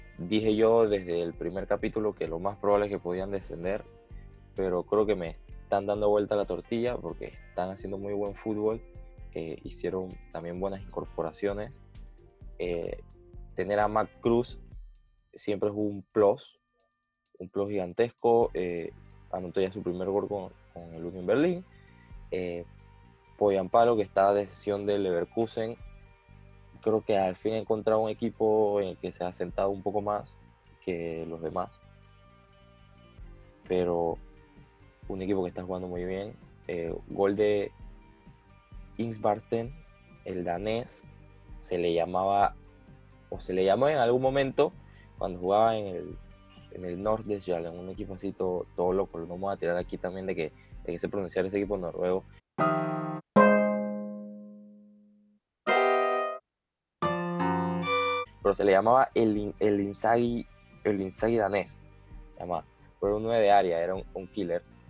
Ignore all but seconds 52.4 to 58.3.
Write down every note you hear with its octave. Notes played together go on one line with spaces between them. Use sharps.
D#3 F3 G4 E5 D#6 F6
G#3 C5
B3 G4 A#4 C5 D#5 E5
F3 C5 D5 D6
F#2
B4 D6